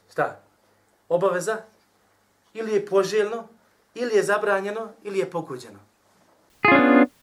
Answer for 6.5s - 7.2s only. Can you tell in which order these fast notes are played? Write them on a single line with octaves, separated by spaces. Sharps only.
G#4 F4 C#4 D4 B3